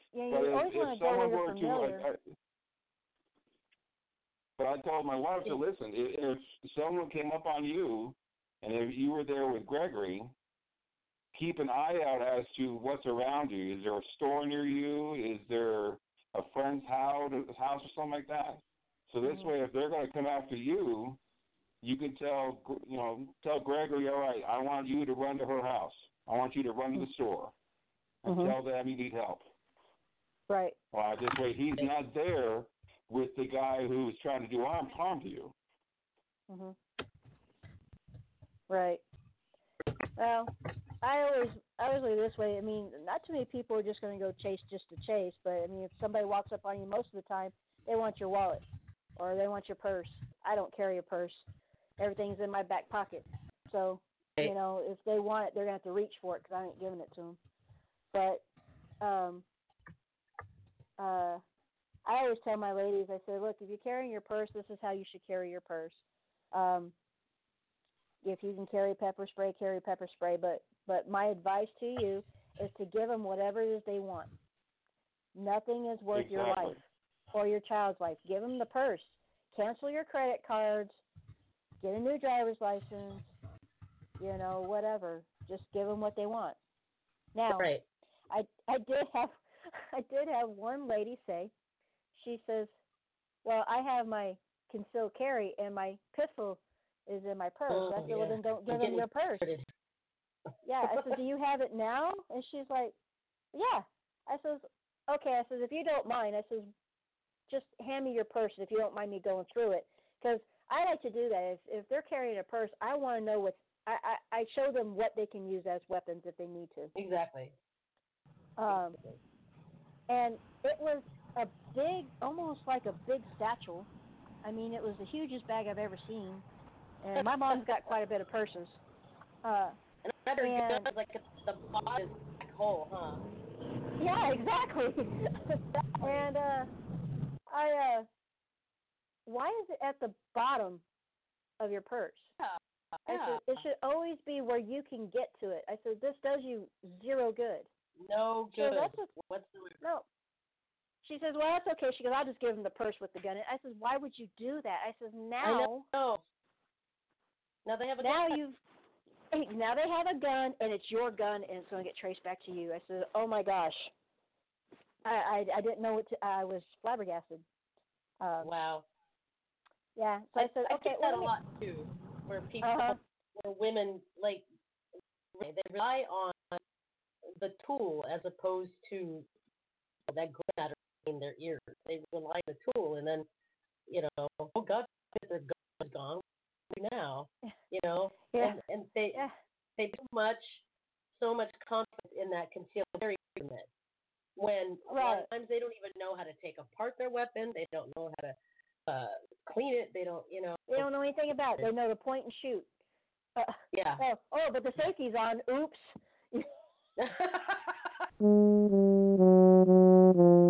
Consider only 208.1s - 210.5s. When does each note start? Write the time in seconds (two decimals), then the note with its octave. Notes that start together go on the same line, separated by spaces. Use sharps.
208.21 G#3
208.69 G3
209.18 F#3
209.66 F#3
210.15 F3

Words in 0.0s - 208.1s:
Yeah, you But if, always if want to go someone were familiar. to, I, I, but I told my wife to listen. If, if someone came up on you, and if you were there with Gregory, keep an eye out as to what's around you. Is there a store near you? Is there a friend's house, house or something like that? So this Mhm. way, if they're going to come after you, you can tell you know tell Gregory, all right, I want you to run to her house. I want you to run to the store and Mhm. tell them you need help. Right. Uh, this way, he's not there with the guy who's trying to do harm, harm to you. Mhm. Right. Well, I always I always leave this way. I mean, not too many people are just going to go chase just to chase, but I mean, if somebody walks up on you, most of the time they want your wallet or they want your purse. I don't carry a purse. Everything's in my back pocket. So, you know, if they want it, they're going to have to reach for it because I ain't giving it to them. But um uh I always tell my ladies, I say, look, if you're carrying your purse, this is how you should carry your purse. Um, if you can carry pepper spray, carry pepper spray. But but my advice to you is to give them whatever it is they want. Nothing is worth your life or your child's life. Give them the purse. Cancel your credit cards. Get a new driver's license. You know, whatever. Just give them what they want. Now, Right. I I did have I did have one lady say, she says, "Well, I have my concealed carry and my pistol is in my purse." Oh, I said, "Well, then don't give them your purse." started. Yeah, I said, "Do you have it now?" And she's like, "Yeah." I says, "Okay." I says, "If you don't mind," I says, "just hand me your purse if you don't mind me going through it, because I like to do that. If if they're carrying a purse, I want to know what I, I I show them what they can use as weapons if they need to." Exactly. Um, and it was a big, almost like a big satchel. I mean, it was the hugest bag I've ever seen. And my mom's got quite a bit of purses. Uh, And I better And- get like the bottom black hole, huh? yeah, exactly. and uh, I, uh, why is it at the bottom of your purse? I Yeah. said it should always be where you can get to it. I said this does you zero good. No So good. that's what- whatsoever. No. She says, "Well, that's okay." She goes, "I'll just give him the purse with the gun." it." I says, "Why would you do that?" I says, I "Now, know. Now they have a now gun. you've now they have a gun and it's your gun and it's going to get traced back to you." I said, "Oh my gosh." I I, I didn't know what to, I was flabbergasted. Um, Wow. Yeah. So I, said, I "Okay." think that a lot too, where people, Uh-huh. where women like they rely on the tool as opposed to that glitter in their ears. They rely on the tool, and then you know, oh God, their gun is gone. What do we now, you know, Yeah. and and they they too much, so much confidence in that concealed carry permit. When a lot of Right. times they don't even know how to take apart their weapon, they don't know how to uh clean it, they don't, you know. They don't know anything about it. They know to point and shoot. Uh, Yeah. Oh, oh, but the safety's on. Oops.